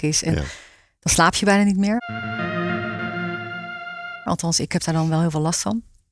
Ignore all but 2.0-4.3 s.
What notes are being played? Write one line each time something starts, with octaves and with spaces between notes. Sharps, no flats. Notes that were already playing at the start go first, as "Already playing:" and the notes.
Already playing: F5
A2
A2
F3 D#5
F3
A2 F5
A2
F3 F5
F3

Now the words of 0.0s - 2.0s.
is. En Ja. dan slaap je bijna niet meer.